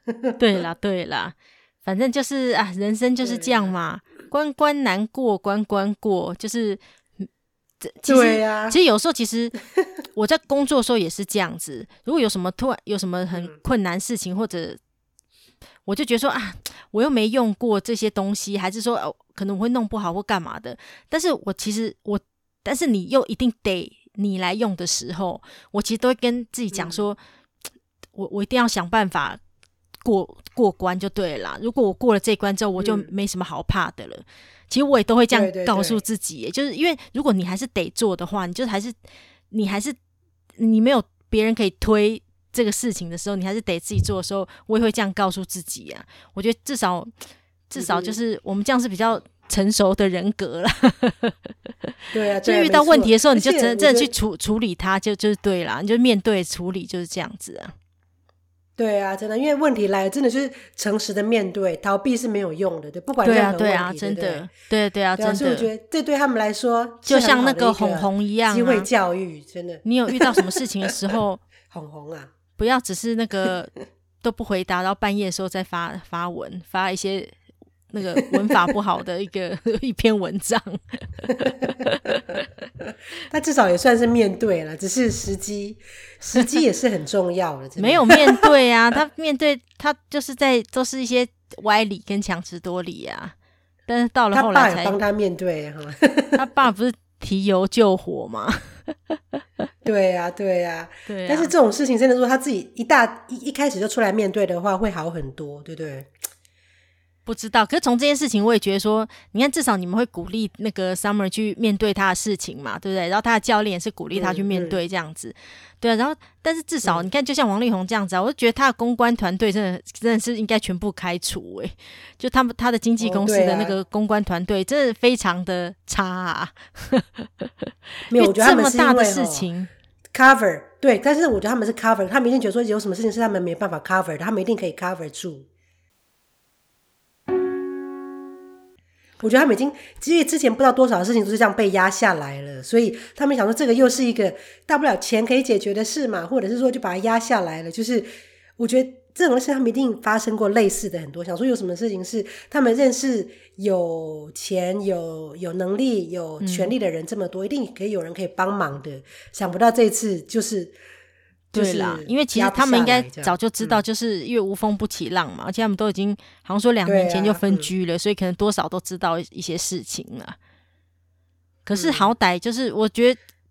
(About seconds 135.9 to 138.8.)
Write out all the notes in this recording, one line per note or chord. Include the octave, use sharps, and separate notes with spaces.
C#4 F#4